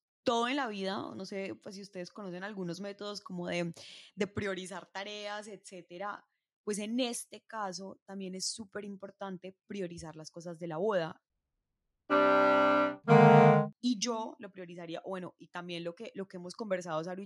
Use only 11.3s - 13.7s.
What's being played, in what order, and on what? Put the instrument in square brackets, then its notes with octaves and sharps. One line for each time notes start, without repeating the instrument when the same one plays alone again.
[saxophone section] C3 G3 D4
[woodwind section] D3 D#3 G#3 [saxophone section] A#3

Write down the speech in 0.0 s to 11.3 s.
todo en la vida, no sé pues, si ustedes conocen algunos métodos como de, de priorizar tareas, etcétera, pues en este caso también es súper importante priorizar las cosas de la boda.